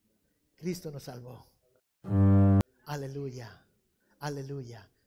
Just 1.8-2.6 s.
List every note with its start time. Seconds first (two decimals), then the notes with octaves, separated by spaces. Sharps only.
2.08 G2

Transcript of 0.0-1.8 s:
Cristo nos salvó.